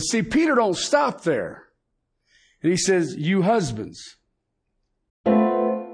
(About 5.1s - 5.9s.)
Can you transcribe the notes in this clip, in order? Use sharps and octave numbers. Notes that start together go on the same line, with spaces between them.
A3 B3 C4 F4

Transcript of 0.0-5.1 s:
see, Peter don't stop there. And he says, you husbands,